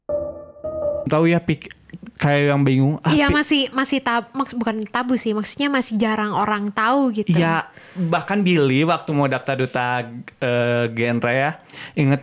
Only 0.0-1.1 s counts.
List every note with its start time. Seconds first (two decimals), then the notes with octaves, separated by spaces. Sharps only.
0.09 D5
0.64 D#5
0.82 D5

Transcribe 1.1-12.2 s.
tahu ya PIK kayak yang bingung ah, Iya masih masih tab maks bukan tabu sih maksudnya masih jarang orang tahu gitu. Iya, bahkan Billy waktu mau daftar duta eh, genre ya, inget